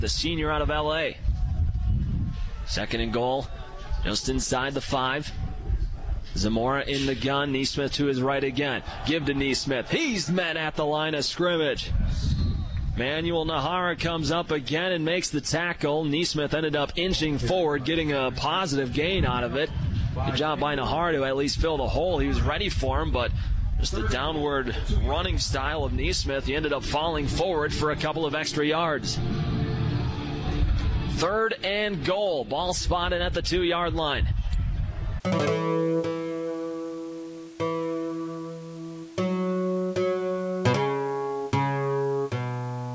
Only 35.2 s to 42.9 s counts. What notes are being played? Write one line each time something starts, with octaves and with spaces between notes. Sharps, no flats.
F#3
E3
D3
E3
E3
E3
F#3
F#3
B2
C#3
C#3
B2